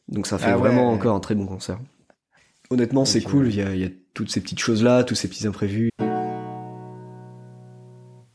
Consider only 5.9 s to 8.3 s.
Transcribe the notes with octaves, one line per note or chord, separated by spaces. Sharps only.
B2 F#3 A3 D#4 F#4